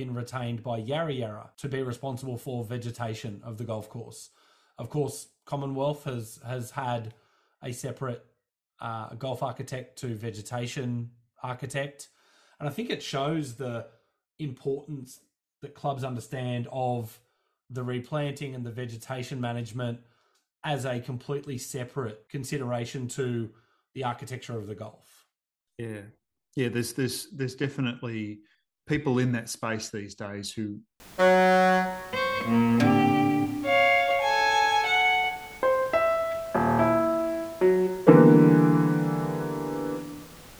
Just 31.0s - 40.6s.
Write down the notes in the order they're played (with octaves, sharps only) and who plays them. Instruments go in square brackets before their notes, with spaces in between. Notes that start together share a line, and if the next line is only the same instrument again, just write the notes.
[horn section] F#3
[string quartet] C5 C#6
A#2 A#3
[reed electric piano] A2 C4 [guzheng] D3 [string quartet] G4
[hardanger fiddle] C#5 F5
A4 G#5
F#5
[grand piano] C5
E5
D#1
E4
F#3
D3 E3 G3 A#3 B3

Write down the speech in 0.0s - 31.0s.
been retained by Yarra Yarra to be responsible for vegetation of the golf course. Of course, Commonwealth has has had a separate uh, golf architect to vegetation architect. And I think it shows the importance that clubs understand of the replanting and the vegetation management as a completely separate consideration to the architecture of the golf. Yeah. Yeah, there's there's there's definitely people in that space these days who